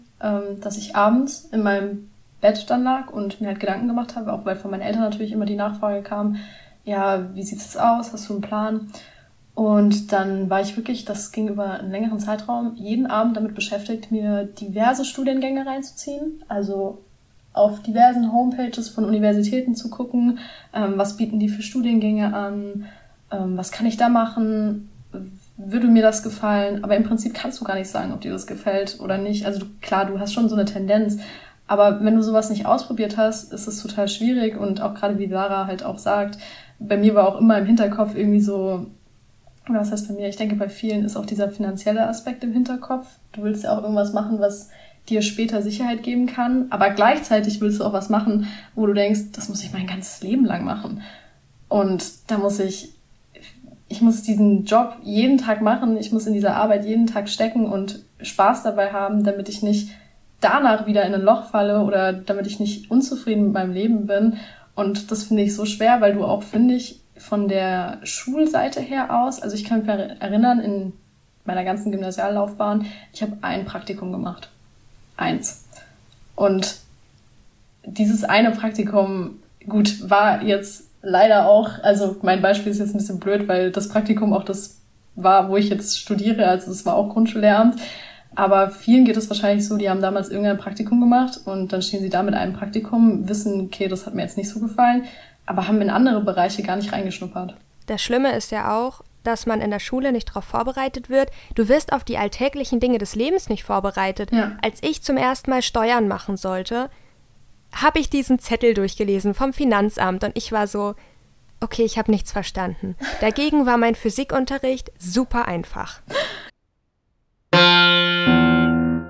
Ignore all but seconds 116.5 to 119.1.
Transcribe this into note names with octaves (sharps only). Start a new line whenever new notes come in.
F3
E2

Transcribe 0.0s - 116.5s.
ähm, dass ich abends in meinem Bett dann lag und mir halt Gedanken gemacht habe, auch weil von meinen Eltern natürlich immer die Nachfrage kam, ja, wie sieht es aus? Hast du einen Plan? Und dann war ich wirklich, das ging über einen längeren Zeitraum, jeden Abend damit beschäftigt, mir diverse Studiengänge reinzuziehen. Also auf diversen Homepages von Universitäten zu gucken, ähm, was bieten die für Studiengänge an, ähm, was kann ich da machen, würde mir das gefallen, aber im Prinzip kannst du gar nicht sagen, ob dir das gefällt oder nicht. Also du, klar, du hast schon so eine Tendenz, aber wenn du sowas nicht ausprobiert hast, ist es total schwierig und auch gerade wie Lara halt auch sagt, bei mir war auch immer im Hinterkopf irgendwie so, oder was heißt bei mir, ich denke bei vielen ist auch dieser finanzielle Aspekt im Hinterkopf. Du willst ja auch irgendwas machen, was dir später Sicherheit geben kann, aber gleichzeitig willst du auch was machen, wo du denkst, das muss ich mein ganzes Leben lang machen. Und da muss ich ich muss diesen Job jeden Tag machen, ich muss in dieser Arbeit jeden Tag stecken und Spaß dabei haben, damit ich nicht danach wieder in ein Loch falle oder damit ich nicht unzufrieden mit meinem Leben bin. Und das finde ich so schwer, weil du auch, finde ich, von der Schulseite her aus, also ich kann mich erinnern, in meiner ganzen Gymnasiallaufbahn, ich habe ein Praktikum gemacht. Eins. Und dieses eine Praktikum, gut, war jetzt leider auch, also mein Beispiel ist jetzt ein bisschen blöd, weil das Praktikum auch das war, wo ich jetzt studiere, also es war auch Grundschullehramt. Aber vielen geht es wahrscheinlich so, die haben damals irgendein Praktikum gemacht und dann stehen sie da mit einem Praktikum, wissen, okay, das hat mir jetzt nicht so gefallen, aber haben in andere Bereiche gar nicht reingeschnuppert. Das Schlimme ist ja auch, dass man in der Schule nicht darauf vorbereitet wird. Du wirst auf die alltäglichen Dinge des Lebens nicht vorbereitet. Ja. Als ich zum ersten Mal Steuern machen sollte, habe ich diesen Zettel durchgelesen vom Finanzamt und ich war so, okay, ich habe nichts verstanden. Dagegen war mein Physikunterricht super einfach.